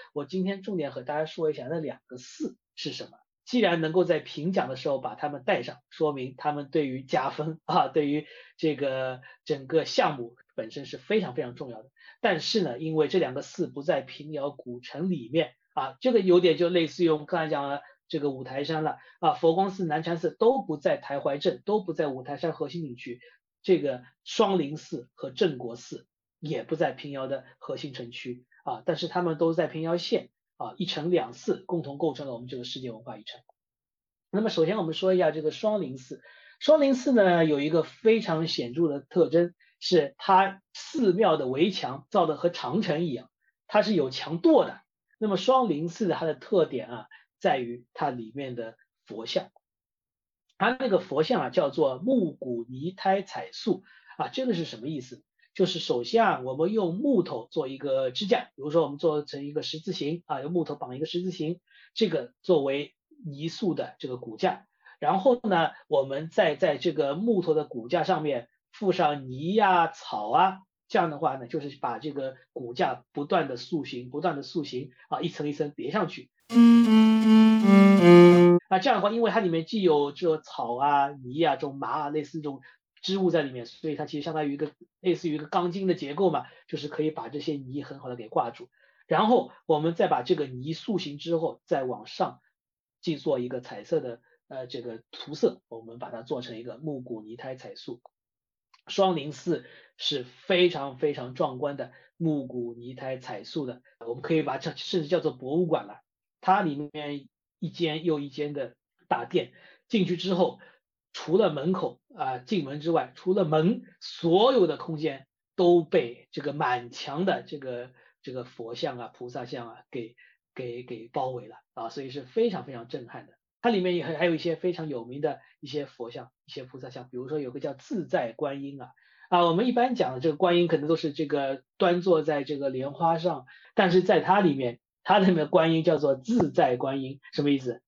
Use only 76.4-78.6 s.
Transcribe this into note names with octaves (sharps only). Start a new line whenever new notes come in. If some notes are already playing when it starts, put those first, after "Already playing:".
A#3
A3
A3
G3
F3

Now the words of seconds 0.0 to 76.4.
我今天重点和大家说一下那两个寺是什么。既然能够在评奖的时候把他们带上，说明他们对于加分啊，对于这个整个项目本身是非常非常重要的。但是呢，因为这两个寺不在平遥古城里面啊，这个有点就类似于我们刚才讲的这个五台山了啊，佛光寺、南禅寺都不在台怀镇，都不在五台山核心景区，这个双林寺和镇国寺也不在平遥的核心城区啊，但是他们都在平遥县。啊，一城两寺共同构成了我们这个世界文化遗产。那么首先我们说一下这个双林寺。双林寺呢有一个非常显著的特征，是它寺庙的围墙造的和长城一样，它是有墙垛的。那么双林寺它的特点啊，在于它里面的佛像，它那个佛像啊叫做木骨泥胎彩塑啊，这个是什么意思？就是首先啊，我们用木头做一个支架，比如说我们做成一个十字形啊，用木头绑一个十字形，这个作为泥塑的这个骨架。然后呢，我们再在这个木头的骨架上面附上泥呀、草啊，这样的话呢，就是把这个骨架不断的塑形、不断的塑形啊，一层一层叠上去。